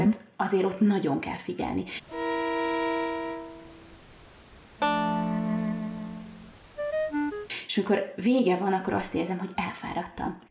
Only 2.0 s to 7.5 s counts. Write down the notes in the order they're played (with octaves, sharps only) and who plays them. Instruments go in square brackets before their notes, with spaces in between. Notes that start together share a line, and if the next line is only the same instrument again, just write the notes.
[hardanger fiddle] E4 A#4
[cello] F3 A3 [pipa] D4
[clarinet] D5
D#5
D4
G#4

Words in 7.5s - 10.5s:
És amikor vége van, akkor azt érzem, hogy elfáradtam.